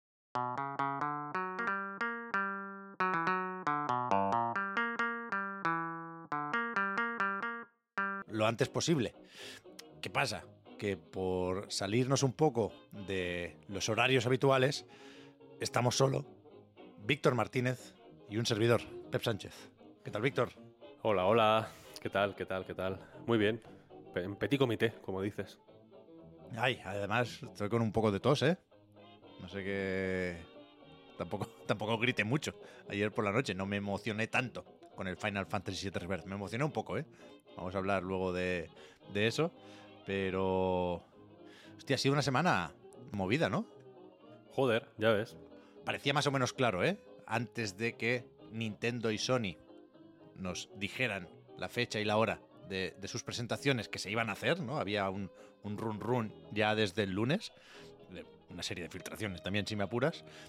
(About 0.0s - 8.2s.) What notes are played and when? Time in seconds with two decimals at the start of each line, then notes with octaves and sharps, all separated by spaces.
0.35 B2
0.58 C#3
0.79 C#3
1.01 D3
1.35 F#3
1.59 A#3
1.67 G3
2.01 A#3
2.34 G3
3.00 F#3
3.14 E3
3.27 F#3
3.67 D3
3.89 B2
4.11 G2
4.32 A#2
4.56 G3
4.77 A#3
4.99 A#3
5.32 G3
5.65 E3
6.32 D3
6.54 A#3
6.76 G3
6.98 A#3
7.20 G3
7.43 A#3
7.98 G3